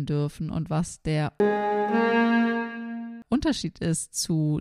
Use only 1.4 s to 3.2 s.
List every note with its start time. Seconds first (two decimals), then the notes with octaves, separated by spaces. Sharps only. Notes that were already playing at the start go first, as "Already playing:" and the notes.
Already playing: G#3
1.91 A#3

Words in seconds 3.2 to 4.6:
Unterschied ist zu